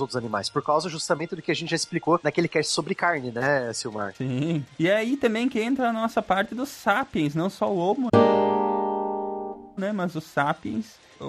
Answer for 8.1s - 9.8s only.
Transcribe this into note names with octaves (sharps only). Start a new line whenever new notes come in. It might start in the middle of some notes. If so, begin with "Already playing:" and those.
G#3 A#3 D4 G4